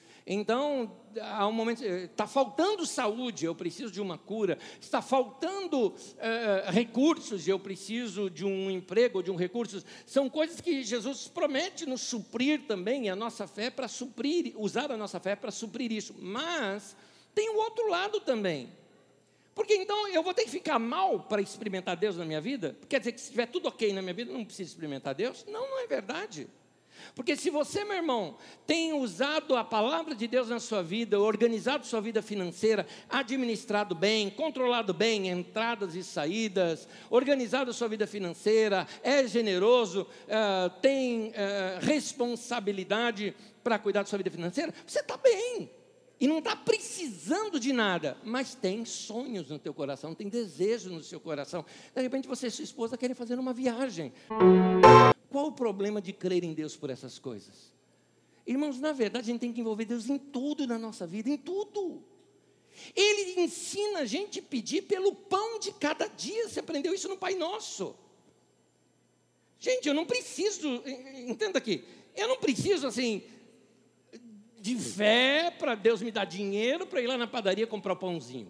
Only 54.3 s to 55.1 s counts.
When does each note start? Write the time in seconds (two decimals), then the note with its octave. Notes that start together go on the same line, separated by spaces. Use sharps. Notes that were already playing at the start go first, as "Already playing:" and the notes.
Already playing: A3
54.40 F#3
54.83 B2 A4 C5